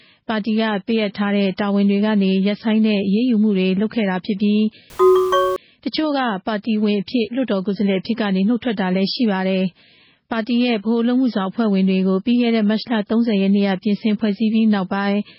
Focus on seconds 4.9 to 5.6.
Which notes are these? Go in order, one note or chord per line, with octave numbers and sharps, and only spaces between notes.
F#4 D#6
D6
C#5 C#6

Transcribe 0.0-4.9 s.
ပါတီက ပေးအပ်ထားတဲ့ တာဝန်တွေကနေ ရပ်ဆိုင်းတဲ့ အရေးယူမှုတွေ လုပ်ခဲ့တာဖြစ်ပြီး